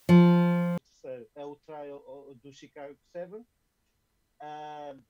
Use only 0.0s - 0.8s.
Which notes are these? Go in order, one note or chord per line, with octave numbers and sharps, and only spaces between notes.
F3